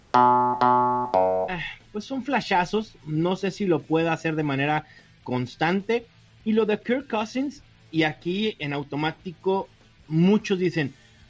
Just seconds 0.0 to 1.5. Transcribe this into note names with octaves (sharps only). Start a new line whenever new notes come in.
B2
B2
F#2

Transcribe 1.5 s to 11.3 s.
pues son flashazos. No sé si lo pueda hacer de manera constante. Y lo de Kirk Cousins, y aquí en automático, muchos dicen: